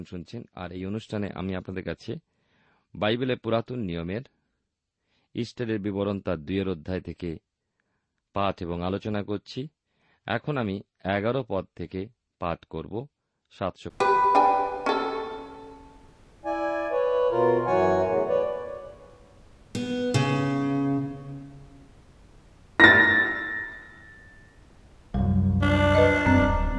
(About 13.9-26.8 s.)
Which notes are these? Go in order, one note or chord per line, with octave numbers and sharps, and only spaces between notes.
G4 B4
D4 G5 G#5
C#4 A4
E4 D5 G#5
B4 C#5
B2 F4 A#4
F#2 E3 F#3 C#5 F#5 G#5
E2 A2
B4 C#5 D5
B3
C#3
A6 A#6
C2 F#2 G3
D4
B4 D#5
F#2 G3 C4
D1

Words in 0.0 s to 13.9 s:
শুনছেন আর এই অনুষ্ঠানে আমি আপনাদের কাছে বাইবেলের পুরাতন নিয়মের, ইস্টারের বিবরণ তার দুইয়ের অধ্যায় থেকে পাঠ এবং আলোচনা করছি। এখন আমি এগারো পদ থেকে পাঠ করব সাতশো